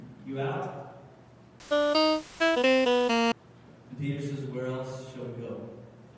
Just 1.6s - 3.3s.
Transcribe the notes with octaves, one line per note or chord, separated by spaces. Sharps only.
D4
D#4
E4
B3
C4
B3
A#3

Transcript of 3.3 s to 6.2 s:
And Peter says, Where else shall we go?